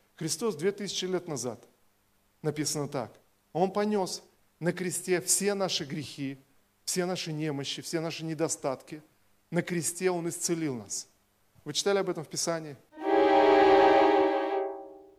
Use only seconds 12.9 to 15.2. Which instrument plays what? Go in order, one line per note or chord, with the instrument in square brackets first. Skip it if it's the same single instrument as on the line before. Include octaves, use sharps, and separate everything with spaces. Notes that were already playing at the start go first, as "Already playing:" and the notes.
[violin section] D#4 E4 G4 G#4 C#5